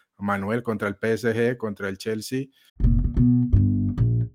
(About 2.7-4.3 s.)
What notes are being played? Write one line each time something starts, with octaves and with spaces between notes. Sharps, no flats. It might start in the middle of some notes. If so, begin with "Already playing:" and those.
F1 A#2
A#2
B2
G1 G2
A#1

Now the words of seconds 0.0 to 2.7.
Manuel contra el PSG, contra el Chelsea